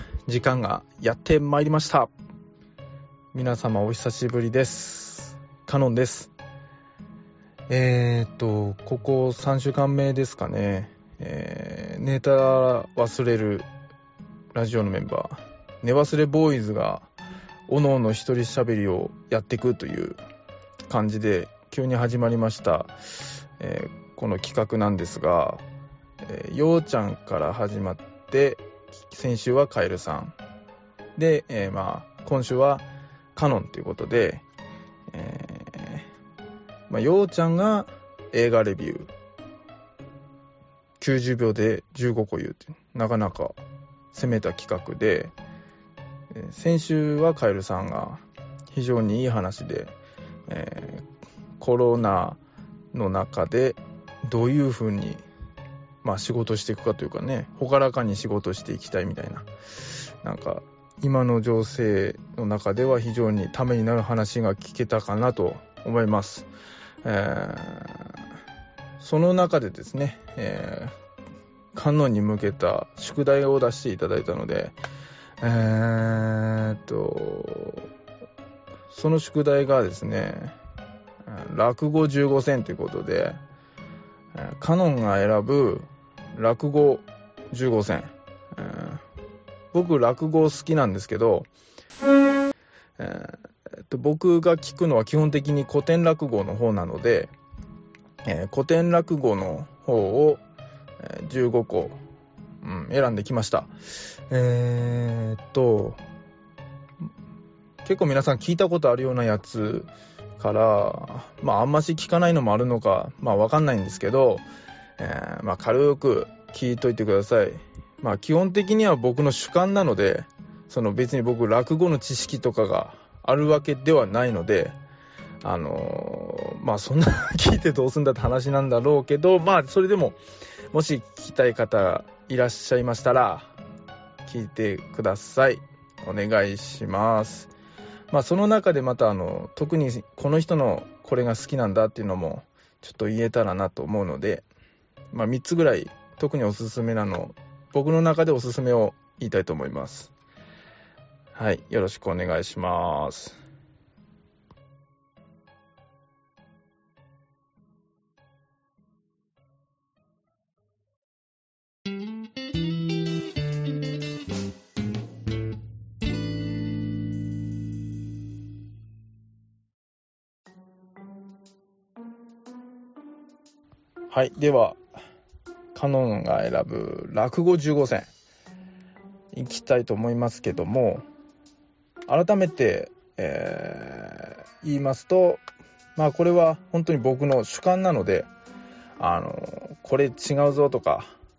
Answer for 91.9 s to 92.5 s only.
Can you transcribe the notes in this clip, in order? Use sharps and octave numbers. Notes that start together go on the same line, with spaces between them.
C#4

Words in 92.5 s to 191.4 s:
えーっと僕が聞くのは基本的に古典落語の方なので、えー古典落語の方を、15個、うん、選んできました。えーっと、結構皆さん聞いたことあるようなやつから、まああんまし聞かないのもあるのか、まあわかんないんですけど、えーまあ軽く聞いといてください。まあ基本的には僕の主観なので、その別に僕落語の知識とかがあるわけではないので、あのーまあそんな聞いてどうすんだって話なんだろうけど、まあそれでも、もし聞きたい方いらっしゃいましたら、聞いてください。お願いします。まあその中でまたあの、特にこの人のこれが好きなんだっていうのも、ちょっと言えたらなと思うので、まあ3つぐらい特におすすめなの、僕の中でおすすめを言いたいと思います。はい、よろしくお願いします。はい、では、カノンが選ぶ落語15選、いきたいと思いますけども、改めて、えー言いますと、まあこれは本当に僕の主観なので、あの、これ違うぞとか、